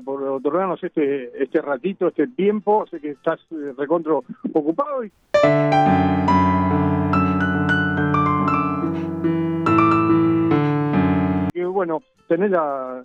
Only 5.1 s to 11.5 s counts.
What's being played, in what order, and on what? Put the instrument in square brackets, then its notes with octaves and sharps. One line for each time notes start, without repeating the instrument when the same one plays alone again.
[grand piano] D5
D3 E5
G5
F#2
F#2 B5
D3
F#2 E6
F#6
D3
F#6
D3 G6
D6
C6
F#2
E6
D6
E3
E3
A2 E6
D6
E6
E3
D3
F#2